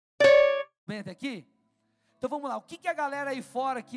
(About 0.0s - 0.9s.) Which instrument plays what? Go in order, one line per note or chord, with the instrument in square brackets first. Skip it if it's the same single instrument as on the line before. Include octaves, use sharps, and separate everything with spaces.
[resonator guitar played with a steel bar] C#5 D5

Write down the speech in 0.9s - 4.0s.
bem até aqui? Então vamos lá, o que, que a galera aí fora que